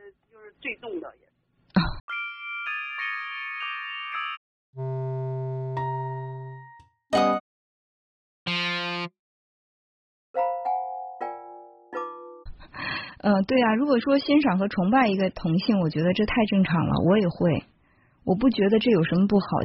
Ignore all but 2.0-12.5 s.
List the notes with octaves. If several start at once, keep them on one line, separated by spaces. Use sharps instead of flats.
D6 F6 C7 D7
D#6 F6 G#6 A6 D#7 F7
C#6 A#6 C#7 D#7 F7 G7
D6 G6 F7
D#6 E6 G#6 C7 D7
C3
A#5
G3 B3 C#4 D#5 F#5 D#6
F3
A#4 C5 F5 A#5 B5
F#5 G#5
F4 A#4 D5 G5 G#5
D#4 F4 B4 A5 D6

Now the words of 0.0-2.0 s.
就是最重的也。